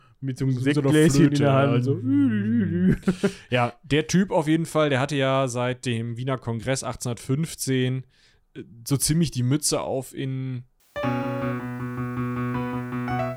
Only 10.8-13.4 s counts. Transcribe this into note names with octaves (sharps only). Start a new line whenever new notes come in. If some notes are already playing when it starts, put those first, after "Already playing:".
D5
B2 C#4 C#5
B2
B2
B2
B2
B2
B2
B2
B2 B3 B4
B2
B2
B2 F#5
E5